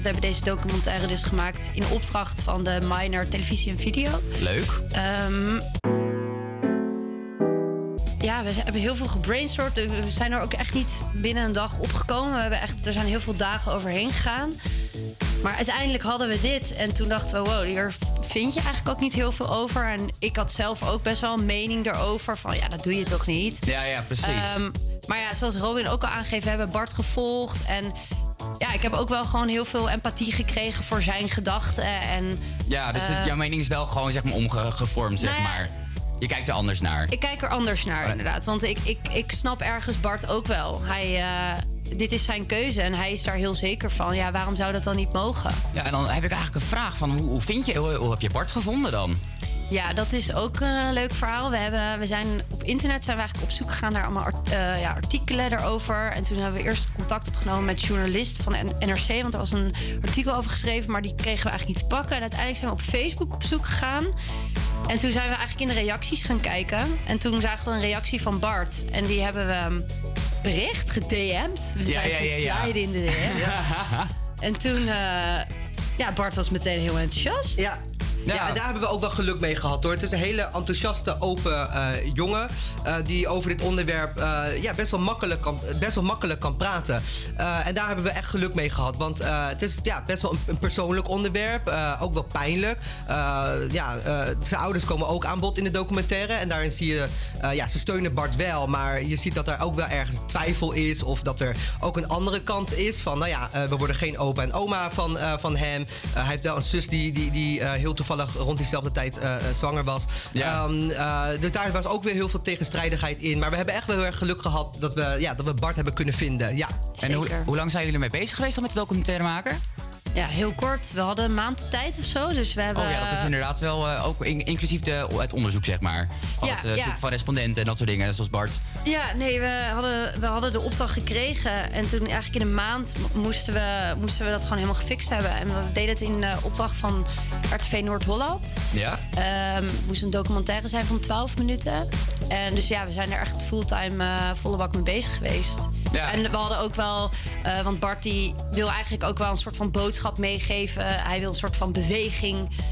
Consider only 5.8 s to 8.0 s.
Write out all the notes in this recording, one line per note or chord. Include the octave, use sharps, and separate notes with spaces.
A2 F#3 B3
F#3 A3 C4
E3 G3 B3 D#4 G4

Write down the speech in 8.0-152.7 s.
ja, we hebben heel veel gebrainstormd. We we zijn er ook echt niet binnen een dag opgekomen. We hebben echt, er zijn heel veel dagen overheen gegaan. Maar uiteindelijk hadden we dit. En toen dachten we, wow, hier vind je eigenlijk ook niet heel veel over. En ik had zelf ook best wel een mening erover. Van ja, dat doe je toch niet? Ja, ja, precies. Ehm, maar ja, zoals Robin ook al aangeeft, we hebben Bart gevolgd. En ja, ik heb ook wel gewoon heel veel empathie gekregen voor zijn gedachten. En ja, dus het- eh, jouw mening is wel gewoon zeg maar omgevormd, zeg nou ja, maar. Je kijkt er anders naar. Ik kijk er anders naar, Oh. inderdaad. Want ik, ik, ik snap ergens Bart ook wel. Hij, eh, dit is zijn keuze en hij is daar heel zeker van. Ja, waarom zou dat dan niet mogen? Ja, en dan heb ik eigenlijk een vraag van hoe, hoe vind je, hoe, hoe heb je Bart gevonden dan? Ja, dat is ook een leuk verhaal. We, hebben, we zijn op internet zijn we eigenlijk op zoek gegaan naar allemaal art- eh, ja, artikelen daarover. En toen hebben we eerst contact opgenomen met journalisten van de NRC. Want er was een artikel over geschreven, maar die kregen we eigenlijk niet te pakken. En uiteindelijk zijn we op Facebook op zoek gegaan. En toen zijn we eigenlijk in de reacties gaan kijken. En toen zagen we een reactie van Bart. En die hebben we um, bericht, gedM'd. We zijn ja, in de DM. En toen, eh, ja, Bart was meteen heel enthousiast. Ja. Ja. en daar hebben we ook wel geluk mee gehad hoor. Het is een hele enthousiaste, open eh, jongen. eh, die over dit onderwerp eh, ja, best, wel makkelijk kan, best wel makkelijk kan praten. En daar hebben we echt geluk mee gehad. Want het is ja, best wel een, een persoonlijk onderwerp. ook wel pijnlijk. Ja, zijn ouders komen ook aan bod in de documentaire. En daarin zie je, ja, ze steunen Bart wel. Maar je ziet dat er ook wel ergens twijfel is. Of dat er ook een andere kant is. Van nou ja, we worden geen opa en oma van, van hem. Hij heeft wel een zus die, die, die heel toevallig rond diezelfde tijd eh, eh, zwanger was. Ja. Ehm, eh, dus daar was ook weer heel veel tegenstrijdigheid in. Maar we hebben echt wel heel erg geluk gehad dat we, ja, dat we Bart hebben kunnen vinden. Ja. En hoe, hoe lang zijn jullie ermee bezig geweest dan met de documentaire maken? Ja, heel kort. We hadden een maand tijd of zo. Dus we hebben. Oh ja, dat is inderdaad wel eh, ook in- inclusief de, het onderzoek, zeg maar. Van Ja, het ja. zoeken van respondenten en dat soort dingen, zoals Bart. Ja, nee, we hadden, we hadden de opdracht gekregen. En toen eigenlijk in een maand moesten we, moesten we dat gewoon helemaal gefixt hebben. En we deden het in de opdracht van RTV Noord-Holland. Ja? Ehm, het moest een documentaire zijn van 12 minuten. En dus ja, we zijn er echt fulltime eh, volle bak mee bezig geweest. Ja. En we hadden ook wel Eh, want Bart die wil eigenlijk ook wel een soort van boodschap meegeven. hij wil een soort van beweging.